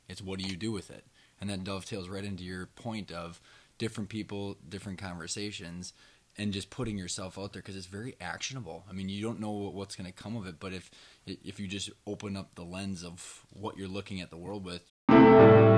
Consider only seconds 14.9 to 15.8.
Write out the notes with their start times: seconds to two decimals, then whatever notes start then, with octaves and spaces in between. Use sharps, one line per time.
15.09 C3 A3 E4
15.38 A2 G3 E4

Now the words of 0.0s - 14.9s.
It's what do you do with it? And that dovetails right into your point of different people different conversations and just putting yourself out there because it's very actionable. I mean, you don't know what's going to come of it, but if if you just open up the lens of what you're looking at the world with,